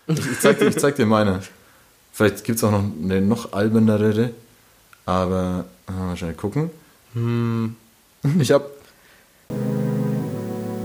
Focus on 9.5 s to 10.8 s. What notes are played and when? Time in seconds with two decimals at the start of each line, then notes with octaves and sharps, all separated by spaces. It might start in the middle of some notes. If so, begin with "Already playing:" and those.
Already playing: C3 D#3 G#3 B3
10.20 A2 F#3 B3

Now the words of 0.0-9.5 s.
Ich, ich, zeig, dir, ich zeig dir meine. Vielleicht gibt es auch noch eine noch albernere, aber äh, mal schnell gucken. Ich habe